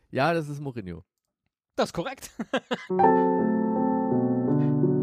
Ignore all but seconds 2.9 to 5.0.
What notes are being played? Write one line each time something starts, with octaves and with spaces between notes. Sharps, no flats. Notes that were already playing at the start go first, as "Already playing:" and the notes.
Already playing: F#3
G5
C4 A4 A5
A3
C4
B2
D3
F#3